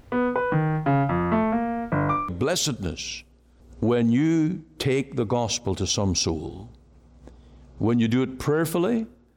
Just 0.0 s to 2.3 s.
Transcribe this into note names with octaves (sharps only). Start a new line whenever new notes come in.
B3
B4
D#3
C#3
F2
A3
A#3
G1
D6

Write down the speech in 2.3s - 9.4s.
blessedness when you take the gospel to some soul. When you do it prayerfully,